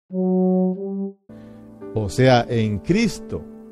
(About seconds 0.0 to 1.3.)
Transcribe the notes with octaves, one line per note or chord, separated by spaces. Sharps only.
F#3
G3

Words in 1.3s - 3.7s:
O sea, en Cristo